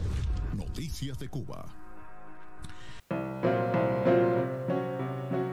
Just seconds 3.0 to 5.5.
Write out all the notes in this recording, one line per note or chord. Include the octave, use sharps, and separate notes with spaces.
C2
A#2 F#3 C4 F4
C2
A#2 F#3 C4 F4
C3
F#3 C#4 F#4
C3
F#3 C#4 F#4